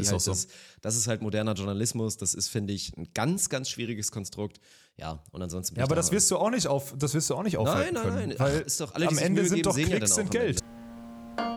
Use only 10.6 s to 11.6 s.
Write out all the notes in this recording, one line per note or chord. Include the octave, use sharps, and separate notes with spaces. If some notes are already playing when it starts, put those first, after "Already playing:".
Already playing: A#2
A#3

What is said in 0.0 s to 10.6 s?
die halt so. das, das ist halt moderner Journalismus, das ist, finde ich, ein ganz, ganz schwieriges Konstrukt. Ja, und ansonsten Ja, aber da- das wirst du auch nicht auf, das wirst du auch nicht Nein, aufhalten nein, können. nein. Weil Ach, ist doch alle, am Ende sind doch sehen ja Klicks dann sind Geld.